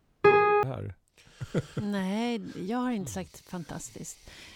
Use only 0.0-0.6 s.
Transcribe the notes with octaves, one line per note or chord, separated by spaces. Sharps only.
G#4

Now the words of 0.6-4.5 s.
här? Nej, jag har inte sagt fantastiskt.